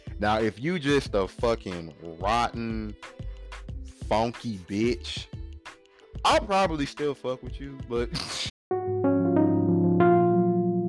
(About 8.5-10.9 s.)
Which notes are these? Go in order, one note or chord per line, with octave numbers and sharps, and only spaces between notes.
G#2 F#4
G#2
F3 C#4
F3
F4
G#2 D#4
G#2
F3
F3
A#2 F4
A#2
F#3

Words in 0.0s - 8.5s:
Now, if you just a fucking rotten, funky bitch, I'll probably still fuck with you, but